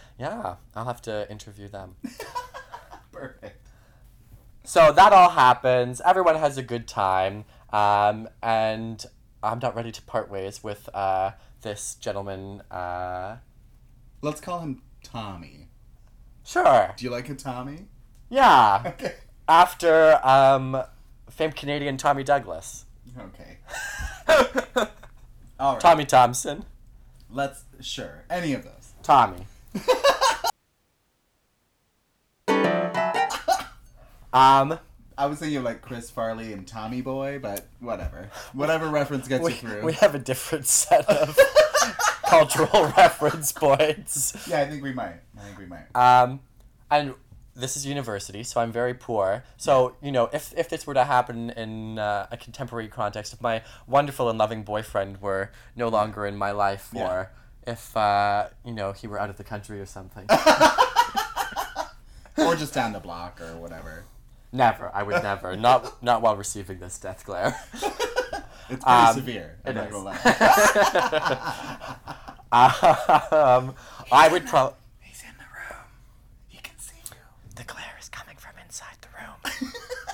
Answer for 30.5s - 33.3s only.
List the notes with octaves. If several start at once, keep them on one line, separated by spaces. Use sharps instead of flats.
G3 C#4 D#4 A4 B4
F3 F#3 D5 E5
F#3 E5 G#5 A5 B5
A#4 F#5 G5